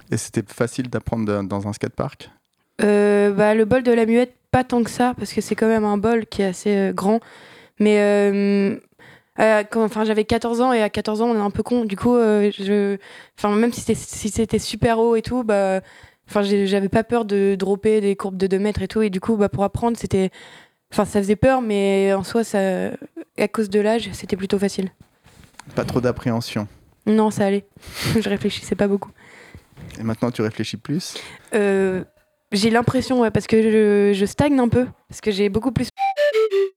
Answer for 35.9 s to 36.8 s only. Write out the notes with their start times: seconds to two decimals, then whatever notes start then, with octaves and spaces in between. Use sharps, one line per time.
35.98 G5
36.17 D5
36.33 A4
36.51 G4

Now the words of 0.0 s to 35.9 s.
Et c'était facile d'apprendre dans un skatepark? Bah, le bol de la muette, pas tant que ça, parce que c'est quand même un bol qui est assez grand. Mais enfin, j'avais 14 ans et à 14 ans, on est un peu con. Du coup, je, enfin, même si c'était, si c'était super haut et tout, bah, enfin, j'avais pas peur de dropper des courbes de 2 mètres et tout. Et du coup, bah, pour apprendre, c'était, enfin, ça faisait peur, mais en soi, ça, à cause de l'âge, c'était plutôt facile. Pas trop d'appréhension. Non, ça allait. je réfléchissais pas beaucoup. Et maintenant tu réfléchis plus? Euh, j'ai l'impression, ouais, parce que je, je stagne un peu, parce que j'ai beaucoup plus